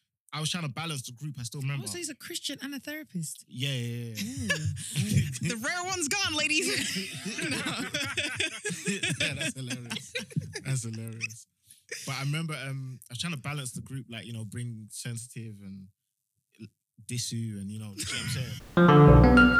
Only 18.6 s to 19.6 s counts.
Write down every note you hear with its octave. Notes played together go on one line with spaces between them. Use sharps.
F3
D3
B1
B3
F6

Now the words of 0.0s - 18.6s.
I was trying to balance the group. I still remember. Oh, so he's a Christian and a therapist. yeah, yeah, yeah. the rare one's gone, ladies. yeah, that's hilarious. That's hilarious. But I remember um, I was trying to balance the group, like, you know, bring sensitive and Disu and, you know, you know what I'm saying?